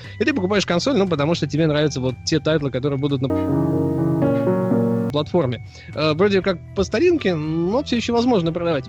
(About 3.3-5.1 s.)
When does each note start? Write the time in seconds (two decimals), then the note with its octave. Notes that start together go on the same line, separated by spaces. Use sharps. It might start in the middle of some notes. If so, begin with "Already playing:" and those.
Already playing: F#2 D#4
3.48 C#3 E3
3.73 F#2
3.98 C#3 E3
4.22 A#2 C#4
4.47 F#3
4.71 A#2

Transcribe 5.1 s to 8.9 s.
платформе. Э, вроде как по старинке, но все еще возможно продавать.